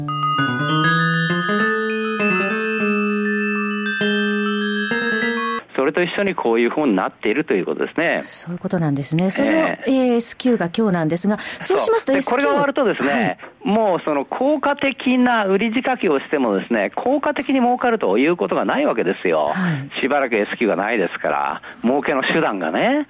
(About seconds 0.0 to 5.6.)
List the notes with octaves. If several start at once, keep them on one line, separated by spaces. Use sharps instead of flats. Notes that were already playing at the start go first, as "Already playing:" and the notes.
Already playing: D3
D#6
D#6
C#3 F#6
B2
F#6
D3
D#3 G7
E3 G#6
A6
A6
F3 G#6
G#3 G#6
A3 A6
A6
D#7
E6
G#3 E7
F#3
G3 E6
A3 G6
G6
G#3 D6
D6
A6
A6
E7
D6
F#7
G6
G#3 G7
G6
E7
E6
G#6
G#6
A#3 G#6
A#3
A3 G#6
A#3 B6
C#6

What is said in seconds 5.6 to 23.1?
それと一緒にこういうふうになっているということですね。そういうことなんですね。それを、えー、S q が今日なんですが、そうしますと S q これが終わるとですね、はいもうその効果的な売り仕掛けをしてもですね、効果的に儲かるということがないわけですよ。はい、しばらく S q がないですから、儲けの手段がね。